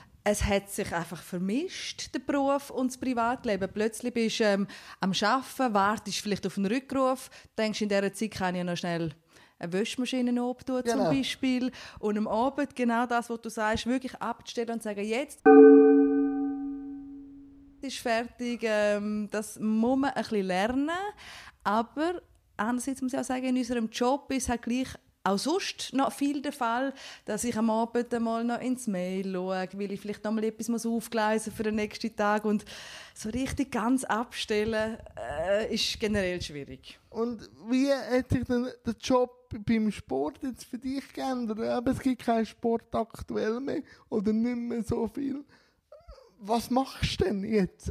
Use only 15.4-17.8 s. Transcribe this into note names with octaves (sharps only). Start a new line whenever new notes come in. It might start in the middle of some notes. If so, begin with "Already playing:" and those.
C#4 A4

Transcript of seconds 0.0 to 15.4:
es hat sich einfach vermischt, der Beruf und das Privatleben. Plötzlich bist du ähm, am Arbeiten, wartest vielleicht auf einen Rückruf, denkst, in dieser Zeit kann ich noch schnell eine Wäschmaschine abtun genau. zum Beispiel und am Abend genau das, was du sagst, wirklich abzustellen und sagen, jetzt